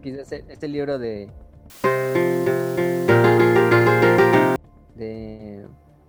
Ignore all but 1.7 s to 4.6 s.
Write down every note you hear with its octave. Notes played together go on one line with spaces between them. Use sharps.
C3 C5 D#5
F3
C3
F3
A#2 G4 A#4
F4 G#4
F3 F4 G#4
G4 A#4
A#2 F4 G#4
G#4 C5
F3 G4 A#4
G4 A#4
C3 D#4 G4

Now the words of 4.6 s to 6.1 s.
de.